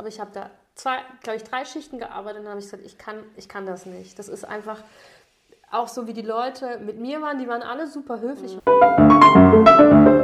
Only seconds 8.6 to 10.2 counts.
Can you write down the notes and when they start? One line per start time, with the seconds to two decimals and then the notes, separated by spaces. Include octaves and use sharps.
8.67 B4
8.81 F5
8.98 D2
9.10 C#6
9.21 C6
9.35 F#2
9.53 A3
9.66 E5
9.78 D4
9.91 D2
10.06 C5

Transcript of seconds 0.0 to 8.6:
Aber ich habe da zwei, glaube ich, drei Schichten gearbeitet und dann habe ich gesagt, ich kann, ich kann das nicht. Das ist einfach auch so, wie die Leute mit mir waren. Die waren alle super höflich Mhm.